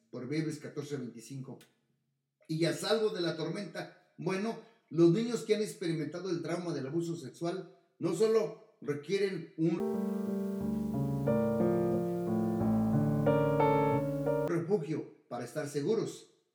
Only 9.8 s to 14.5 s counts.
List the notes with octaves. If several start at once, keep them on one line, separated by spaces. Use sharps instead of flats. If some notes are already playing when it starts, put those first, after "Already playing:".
Already playing: A3 G4 A#4
G3
G3
D2
C#3
A2 A#4 D5
F3
F3
A2
A1
D3
C#4 A#4 D5
C#4 A4 C#5
D3
A#4 D5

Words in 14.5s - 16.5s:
refugio para estar seguros,